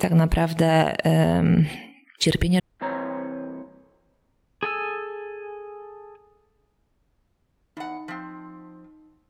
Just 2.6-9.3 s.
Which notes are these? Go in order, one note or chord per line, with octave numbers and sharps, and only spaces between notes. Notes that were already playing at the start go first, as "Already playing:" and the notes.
C2 E3 C4 B4 C#5 A#5
G#4 A4 G#5 E6
E2 D#4 F#5
F3 C4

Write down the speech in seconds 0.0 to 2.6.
tak naprawdę cierpienie